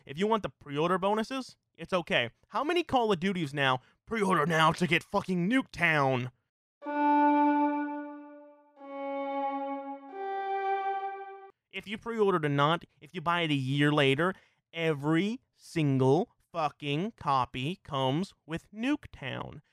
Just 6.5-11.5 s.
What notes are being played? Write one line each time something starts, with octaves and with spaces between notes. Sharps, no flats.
D4
C#4
G4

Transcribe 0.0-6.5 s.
If you want the pre order bonuses, it's okay. How many Call of Duties now pre order now to get fucking Nuketown?